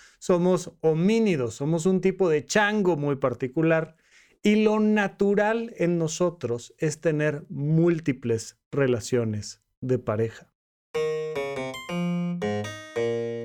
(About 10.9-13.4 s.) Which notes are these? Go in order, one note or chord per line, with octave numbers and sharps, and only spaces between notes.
D#3
C#3
C3
C6
F3
G#2
D#4
A#2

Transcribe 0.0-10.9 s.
somos homínidos, somos un tipo de chango muy particular. Y lo natural en nosotros es tener múltiples relaciones de pareja.